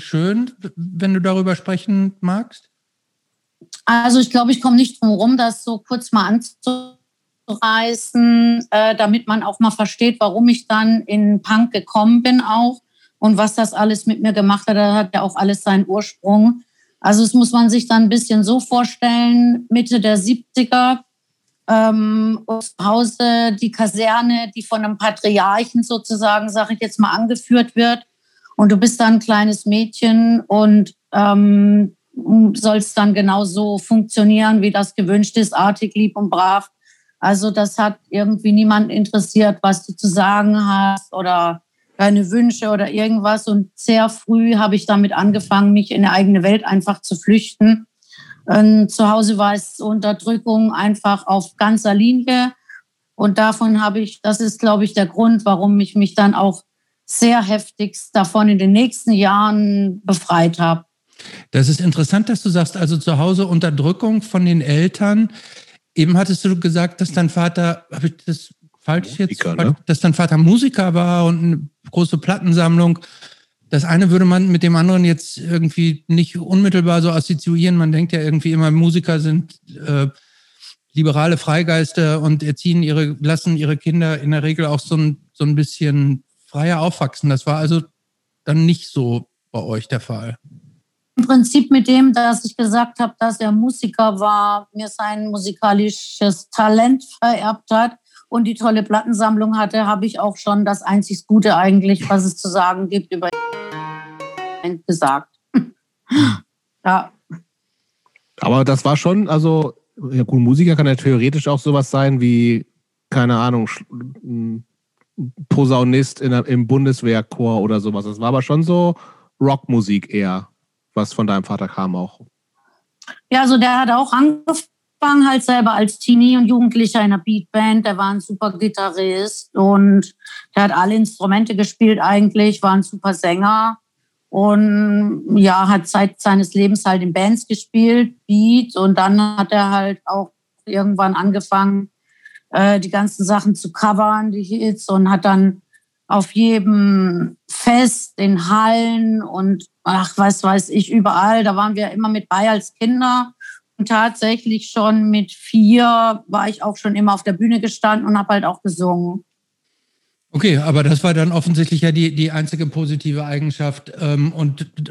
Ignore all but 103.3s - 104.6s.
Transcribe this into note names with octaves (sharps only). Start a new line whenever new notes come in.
A#4
G#3
D#3
C#5
F#4